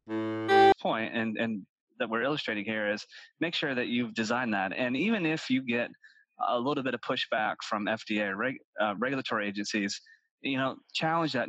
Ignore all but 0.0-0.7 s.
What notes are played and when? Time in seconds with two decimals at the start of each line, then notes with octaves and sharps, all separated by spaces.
0.09 A2
0.49 A2 G4